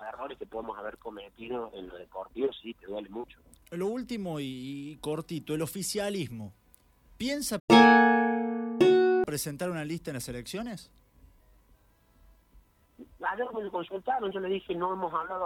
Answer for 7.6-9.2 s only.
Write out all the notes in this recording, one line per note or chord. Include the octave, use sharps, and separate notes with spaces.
A#3 A4 F#5 G#5
F#4